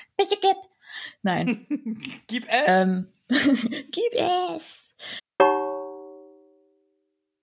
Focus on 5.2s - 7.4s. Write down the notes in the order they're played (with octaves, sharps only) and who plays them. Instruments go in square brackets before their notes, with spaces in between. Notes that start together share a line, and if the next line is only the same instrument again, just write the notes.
[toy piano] D#4 G4 C#5 F#5 A#5 C#6